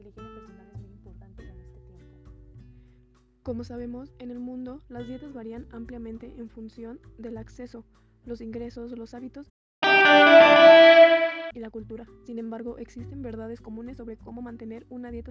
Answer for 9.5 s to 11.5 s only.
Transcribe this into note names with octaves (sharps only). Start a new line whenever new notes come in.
G4
D4
E4
D4
E4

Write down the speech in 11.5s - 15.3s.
y la cultura. Sin embargo, existen verdades comunes sobre cómo mantener una dieta